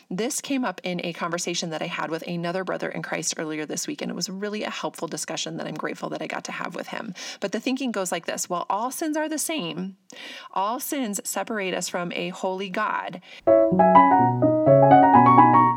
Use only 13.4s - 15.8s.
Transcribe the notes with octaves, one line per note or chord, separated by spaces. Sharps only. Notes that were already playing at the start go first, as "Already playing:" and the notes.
E4 C#5 E5
F#3
E5 G#5
C#4 G#5 B5
F#5 A#5
B2
D#4 D#5
C#3 C#5 E5
G#5
C#4 D#5 F#5
F#5 A#5
B2 G#5 B5
A#5 C#6
D#4 G#5 B5
A#5 C#6